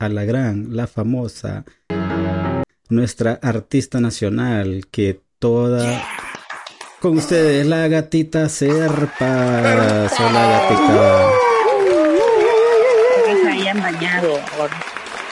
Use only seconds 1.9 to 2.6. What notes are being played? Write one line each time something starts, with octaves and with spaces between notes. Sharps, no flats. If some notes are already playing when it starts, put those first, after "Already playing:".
Already playing: F#2 E3 G#4
F#2 E3
C3 F#3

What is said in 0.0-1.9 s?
a la gran, la famosa,